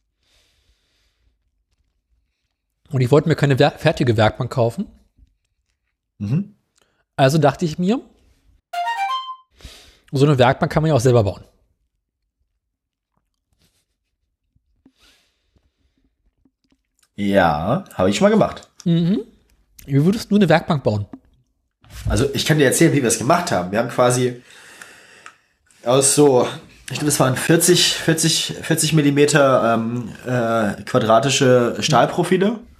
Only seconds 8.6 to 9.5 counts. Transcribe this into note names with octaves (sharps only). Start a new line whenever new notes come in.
F5
A#5
G5
C6